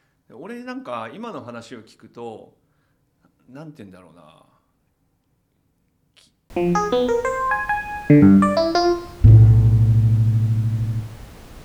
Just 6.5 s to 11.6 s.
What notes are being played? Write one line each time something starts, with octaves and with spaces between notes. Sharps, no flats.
F3
G#4
B3
A#4
C5
G#5
G#5
D3
G2
D5
E4
F4
B1 A2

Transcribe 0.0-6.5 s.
俺なんか今の話を聞くとなんて言うんだろうな。き